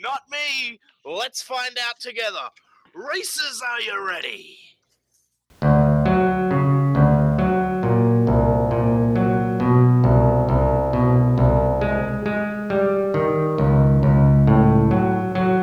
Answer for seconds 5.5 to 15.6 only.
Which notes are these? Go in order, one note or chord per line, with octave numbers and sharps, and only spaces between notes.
D2
F#3
C#3
D2
F#3
A#2
C2
A#2
F#3
B2
C2
C2
B2
C2
G#3
G#3
G3
D#3
C#2
C#2
A2
F#3
F#3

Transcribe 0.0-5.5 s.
Not me. Let's find out together. Racers, are you ready?